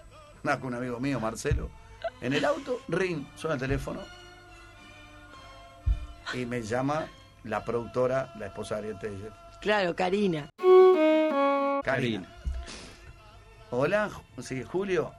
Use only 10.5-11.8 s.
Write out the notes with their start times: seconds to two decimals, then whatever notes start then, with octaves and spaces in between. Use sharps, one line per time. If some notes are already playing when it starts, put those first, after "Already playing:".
10.60 F#4
10.98 D#4
11.34 C#4